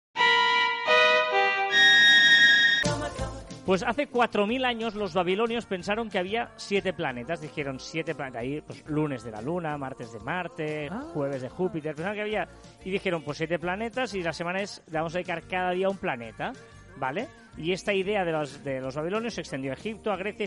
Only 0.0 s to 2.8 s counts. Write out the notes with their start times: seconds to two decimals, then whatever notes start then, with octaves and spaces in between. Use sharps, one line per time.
0.17 A#4 B5
0.86 B4 D#5
1.32 G4
1.72 G#6 A#6